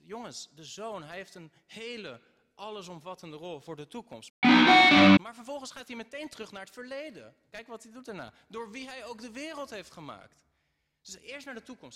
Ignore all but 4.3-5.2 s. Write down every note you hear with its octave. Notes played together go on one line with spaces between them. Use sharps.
B3 D#4
F4 F#5
G2 D4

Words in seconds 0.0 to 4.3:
Jongens, de zoon, hij heeft een hele allesomvattende rol voor de toekomst.